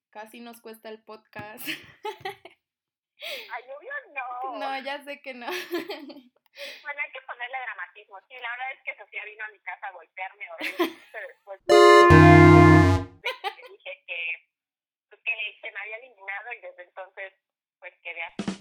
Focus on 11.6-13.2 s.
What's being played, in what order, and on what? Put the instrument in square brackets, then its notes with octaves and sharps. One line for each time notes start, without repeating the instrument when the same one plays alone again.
[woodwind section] F4 [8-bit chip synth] G#4 D5
[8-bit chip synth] F#2 [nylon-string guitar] D#3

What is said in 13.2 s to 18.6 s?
de que dije que, pues, que se me había eliminado y desde entonces pues quedé así